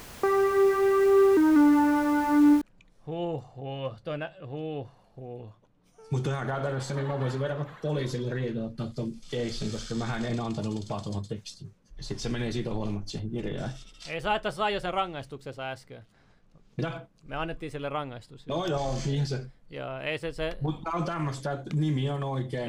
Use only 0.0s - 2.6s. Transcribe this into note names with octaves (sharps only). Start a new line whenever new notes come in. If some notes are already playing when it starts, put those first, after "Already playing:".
G4
D#4
D4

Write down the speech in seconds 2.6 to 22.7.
Huh, Toi nä... huh. Mutta ihan käytännössä niin mä voisin vedä poliisille ottaa tuon keissin, koska mä en antanut lupaa tuohon tekstiin. Sitten se menee siitä huolimatta siihen kirjaan. Ei saa, että sai jo sen rangaistuksensa äsken. Mitä? Me annettiin sille rangaistus. No joo, niin se. Joo, ei se, se... Mutta on tämmöistä, että nimi on oikein.